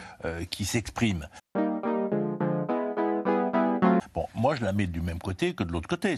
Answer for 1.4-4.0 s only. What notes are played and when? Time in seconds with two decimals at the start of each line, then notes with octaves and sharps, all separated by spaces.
1.55 G3 A#3 D#4
1.83 G3 A#3 D#4
2.12 D3 F3 G#3
2.40 D3 F3 G#3
2.69 G#3 B3 E4
2.97 G#3 B3 E4
3.25 G3 B3 E4 G#4
3.53 G3 B3 E4 G#4
3.82 F#3 A3 C4 F4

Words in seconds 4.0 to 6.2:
Bon, moi, je la mets du même côté que de l'autre côté.